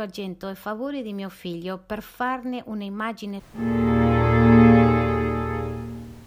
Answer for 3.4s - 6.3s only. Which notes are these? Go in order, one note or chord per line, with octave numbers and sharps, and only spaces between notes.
D#2 A#2 A#3 G#4 A4